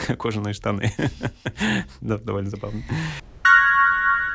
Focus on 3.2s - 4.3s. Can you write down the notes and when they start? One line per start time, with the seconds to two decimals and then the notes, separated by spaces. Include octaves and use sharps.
3.45 C#6 F6 F#6 G#6 A#6